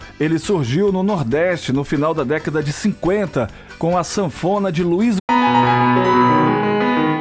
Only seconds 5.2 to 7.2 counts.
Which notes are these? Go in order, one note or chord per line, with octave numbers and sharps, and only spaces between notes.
B3 A#5
G#5
B2
A#5
B2 G#5
B3
F#3
B5
B2
D#3
G#3
G#3
B3
D#3